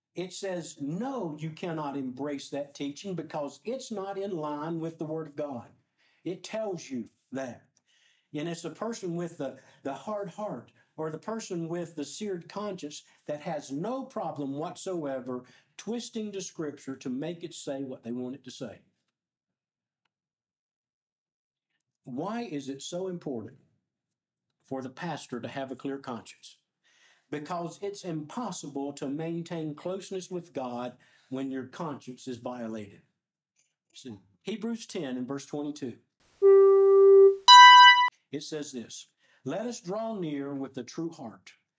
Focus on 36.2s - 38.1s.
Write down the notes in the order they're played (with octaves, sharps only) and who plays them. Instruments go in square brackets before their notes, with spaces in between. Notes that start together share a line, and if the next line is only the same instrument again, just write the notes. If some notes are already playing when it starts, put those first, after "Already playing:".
[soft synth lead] G4
[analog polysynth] B5 [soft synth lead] G6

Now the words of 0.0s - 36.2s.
it says, no, you cannot embrace that teaching because it's not in line with the Word of God. It tells you that. And it's the person with the, the hard heart or the person with the seared conscience that has no problem whatsoever twisting the scripture to make it say what they want it to say. Why is it so important for the pastor to have a clear conscience? Because it's impossible to maintain closeness with God when your conscience is violated. See, Hebrews 10 and verse 22,